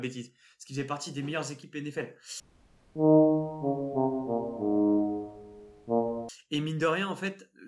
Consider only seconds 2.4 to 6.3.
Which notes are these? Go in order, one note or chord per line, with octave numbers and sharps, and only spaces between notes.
D#3
C#3
C3
A#2
G#2
A#2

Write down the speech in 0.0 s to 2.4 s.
bêtises, ce qui faisait partie des meilleures équipes NFL.